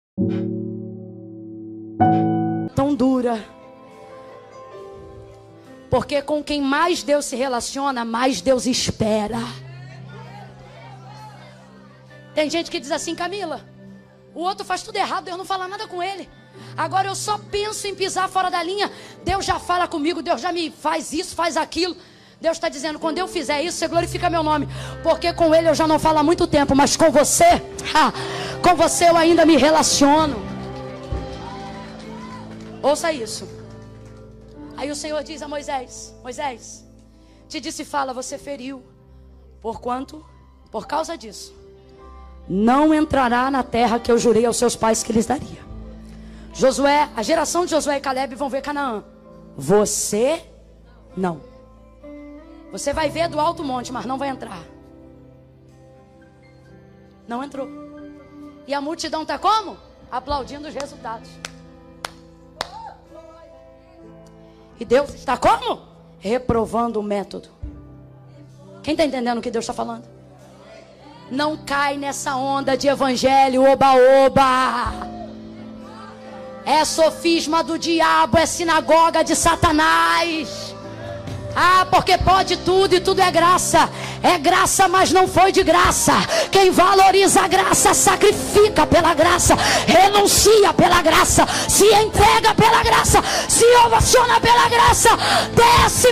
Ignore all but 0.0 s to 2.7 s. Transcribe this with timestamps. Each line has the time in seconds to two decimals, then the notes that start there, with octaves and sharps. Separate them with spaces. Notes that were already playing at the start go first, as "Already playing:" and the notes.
0.17 A2 F#3
1.99 A2 E3 F#5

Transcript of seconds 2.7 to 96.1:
tão dura. Porque com quem mais Deus se relaciona, mais Deus espera. Tem gente que diz assim, Camila, o outro faz tudo errado, Deus não fala nada com ele. Agora eu só penso em pisar fora da linha, Deus já fala comigo, Deus já me faz isso, faz aquilo. Deus está dizendo: quando eu fizer isso, você glorifica meu nome. Porque com ele eu já não falo há muito tempo, mas com você, ha, com você eu ainda me relaciono. Ouça isso. Aí o Senhor diz a Moisés: Moisés, te disse fala, você feriu. Por quanto? Por causa disso não entrará na terra que eu jurei aos seus pais que lhes daria. Josué, a geração de Josué e Caleb vão ver Canaã. Você não. Você vai ver do alto monte, mas não vai entrar. Não entrou. E a multidão está como? Aplaudindo os resultados. E Deus está como? Reprovando o método. Quem está entendendo o que Deus está falando? Não cai nessa onda de evangelho oba-oba. É sofisma do diabo, é sinagoga de Satanás. Ah, porque pode tudo e tudo é graça. É graça, mas não foi de graça. Quem valoriza a graça, sacrifica pela graça, renuncia pela graça, se entrega pela graça, se ovaciona pela graça, desce